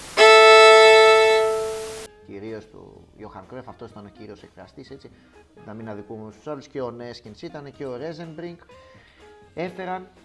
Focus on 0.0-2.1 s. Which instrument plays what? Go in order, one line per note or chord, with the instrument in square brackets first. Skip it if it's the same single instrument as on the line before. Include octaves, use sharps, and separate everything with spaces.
[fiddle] A4 E5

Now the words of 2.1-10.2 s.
κυρίως του Ιωχαν Κρέφ, αυτός ήταν ο κύριος εκφραστής, έτσι, να μην αδικούμε στους άλλους, και ο Νέσκινς ήταν και ο Ρέζενμπρινγκ, έφεραν